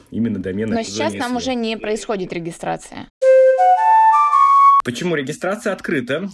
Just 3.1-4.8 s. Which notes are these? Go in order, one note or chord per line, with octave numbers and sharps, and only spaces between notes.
C5
F#5
A5
D6
C#6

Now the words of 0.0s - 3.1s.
Именно домены. Но сейчас там уже не происходит регистрация.